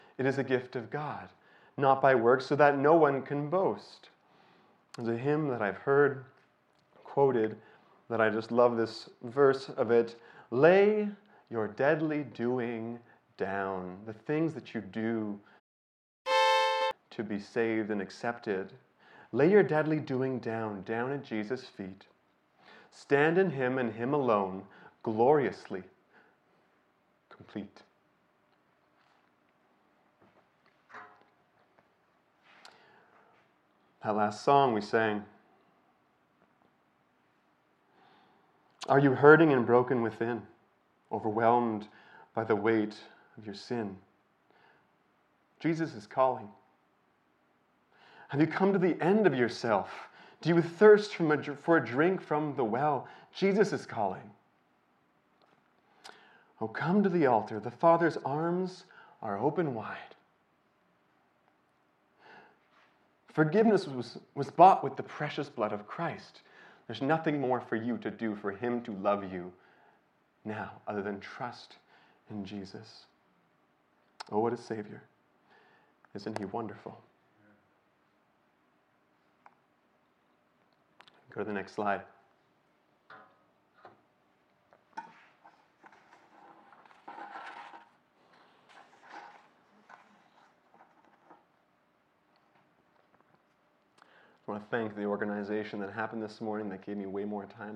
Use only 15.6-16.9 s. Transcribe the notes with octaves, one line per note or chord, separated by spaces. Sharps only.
A4 C5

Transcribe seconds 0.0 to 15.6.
it is a gift of God, not by works, so that no one can boast. There's a hymn that I've heard quoted that I just love this verse of it. Lay your deadly doing down, the things that you do